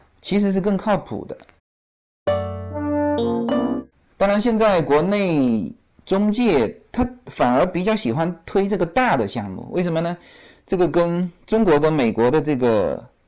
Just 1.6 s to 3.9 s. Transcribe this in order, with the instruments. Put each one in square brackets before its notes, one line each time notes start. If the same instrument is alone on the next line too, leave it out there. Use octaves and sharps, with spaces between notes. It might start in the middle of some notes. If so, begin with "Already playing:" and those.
[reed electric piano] F#2 [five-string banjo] A3 D5 F#5
[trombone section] D4
[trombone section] C#3 F3 [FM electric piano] A#3
[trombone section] C2 [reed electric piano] B3 C#4 [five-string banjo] D5 B5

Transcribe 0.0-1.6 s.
其实是更靠谱的。